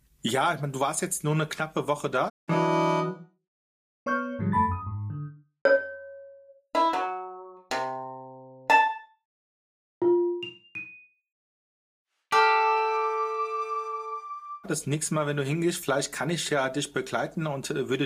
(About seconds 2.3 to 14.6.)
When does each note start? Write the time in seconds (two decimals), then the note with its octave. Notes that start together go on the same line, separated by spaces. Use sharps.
2.49 E3 F#3 D4 E4 D#5
4.06 B3 C#5 C#6 F6 G6
4.39 G#2 D3 F3 G3 G#3
4.52 F#2 A3 A5 B5 A6
4.69 F#2 D#6
4.86 G#2
5.10 D3
5.65 C#5
6.75 E4
6.93 F#3
7.71 C3
8.70 A5
10.02 F4
10.43 F7
10.75 D#7
12.32 G4 A4 F5 D6